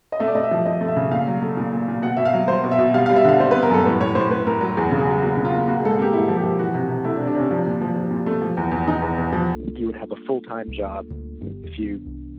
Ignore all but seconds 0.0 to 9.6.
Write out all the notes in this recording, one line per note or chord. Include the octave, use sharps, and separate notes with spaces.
D#5
A3 E5
D5
A3 D#5
E5
F3
F3 D#5
A3
E5
C#3
A#2 F5
F#3
A3
A#2
A#2
A#2
B2 F#5
B2 E5
F5
F#3
F#3 C5
B2
E5
B2
G3 F5
F5
G3
E5
D3 F5
G3 C5
B4
B3
A#4
F#2 A4
A2 B4
A2 C#5
A2 C5
A2 B4
A2 A#4
F#3
E2 G#4
C#3
G#4
F#3
A#3 F#4
C#3
F4
A#3
A#3 F#4
G#4
G#2 A4
G#4
A#3 G4
G#2 E4
F3
G4
F3
E3 F#4
C3
C3
A3 E4
D4
C3
D4
C3 C#4
F3 D4
A#2
F3
F3
A#2
A3
F3
E2
E2
E2 D#4
E2
E2
F3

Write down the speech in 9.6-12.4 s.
you would have a full-time job if you,